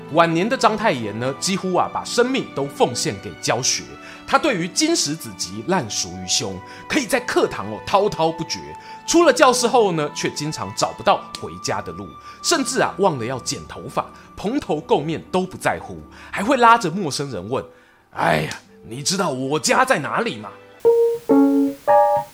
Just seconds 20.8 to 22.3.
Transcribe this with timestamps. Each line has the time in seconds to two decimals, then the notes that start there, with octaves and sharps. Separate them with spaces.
20.85 A#4
21.29 C#4 A4
21.88 D5 G#5 A#5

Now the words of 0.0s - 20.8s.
晚年的章太炎呢，几乎啊把生命都奉献给教学。他对于经史子集烂熟于胸，可以在课堂哦滔滔不绝。出了教室后呢，却经常找不到回家的路，甚至啊忘了要剪头发，蓬头垢面都不在乎，还会拉着陌生人问：“哎呀，你知道我家在哪里吗？”